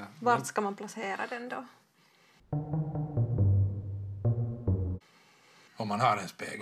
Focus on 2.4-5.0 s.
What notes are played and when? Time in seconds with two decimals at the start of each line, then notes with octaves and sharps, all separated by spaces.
2.53 D3
2.73 D#3
2.95 D3
3.17 A#2
3.38 G2
4.25 A#2
4.68 F#2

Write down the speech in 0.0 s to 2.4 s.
Vart ska man placera den då?